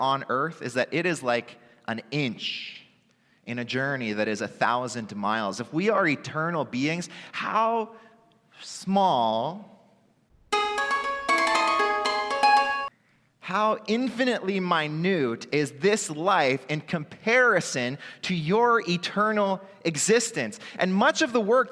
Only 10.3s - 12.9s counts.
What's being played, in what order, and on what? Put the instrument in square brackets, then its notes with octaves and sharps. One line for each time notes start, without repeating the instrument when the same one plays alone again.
[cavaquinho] G#4 D#6
C#5
C#6
C#5
E4 C#6
C6
A5
D#5 C6
C#6
G#4
G#4 C6
C#5
G#5
C#5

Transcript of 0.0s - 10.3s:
on earth is that it is like an inch in a journey that is a thousand miles. If we are eternal beings, how small,